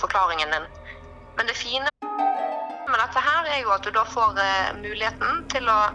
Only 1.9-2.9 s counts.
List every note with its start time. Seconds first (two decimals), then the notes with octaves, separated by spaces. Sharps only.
2.02 D4 G#4 G#5
2.18 E5 F#5 G5 A5
2.35 C#5 D#5 E5
2.52 A5
2.69 D#4 F5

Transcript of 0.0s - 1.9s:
forklaringen din. Men det fine